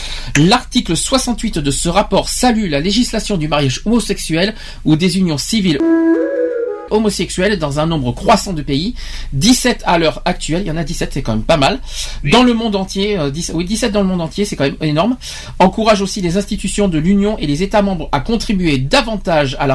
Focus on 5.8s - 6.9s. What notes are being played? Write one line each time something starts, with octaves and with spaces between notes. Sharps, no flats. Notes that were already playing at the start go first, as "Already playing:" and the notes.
Already playing: E4
B4
C#5
B4
A#4
G#4